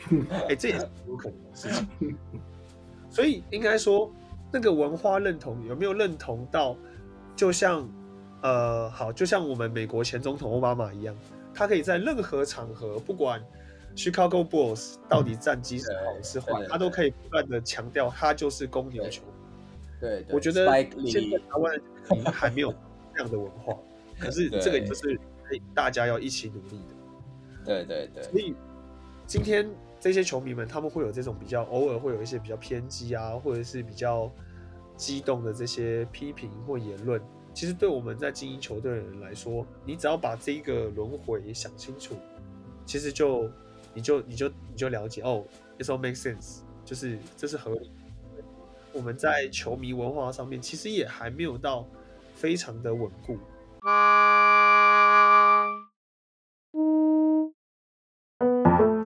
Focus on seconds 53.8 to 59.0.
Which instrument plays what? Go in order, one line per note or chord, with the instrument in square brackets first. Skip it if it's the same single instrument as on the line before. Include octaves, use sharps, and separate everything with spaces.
[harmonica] G#3 D6
[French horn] D#4
[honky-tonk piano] B3
F2
A3